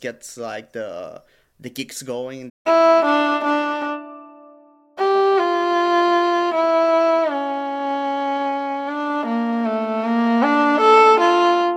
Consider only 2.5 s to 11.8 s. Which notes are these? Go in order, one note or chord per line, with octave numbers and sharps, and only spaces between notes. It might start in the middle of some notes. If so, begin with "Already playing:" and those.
E4
D4
D4
G4
F4
E4
C#4
D4
A#3
A3
A#3
D4
A4
F4